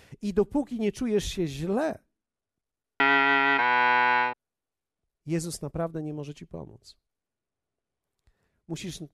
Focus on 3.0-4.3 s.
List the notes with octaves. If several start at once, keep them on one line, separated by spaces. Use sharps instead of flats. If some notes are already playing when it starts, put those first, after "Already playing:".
Already playing: C#3
B2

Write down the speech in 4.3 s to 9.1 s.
Jezus naprawdę nie może ci pomóc. Musisz